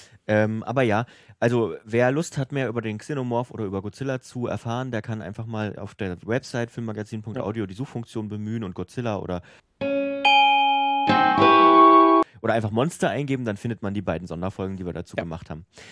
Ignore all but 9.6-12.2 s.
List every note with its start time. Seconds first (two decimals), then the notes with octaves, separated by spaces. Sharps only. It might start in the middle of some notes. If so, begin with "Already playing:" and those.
9.81 C#4
10.25 G#5 D#7 G7
11.07 D#3 C4 F#4
11.37 E4 G4 B4 C#6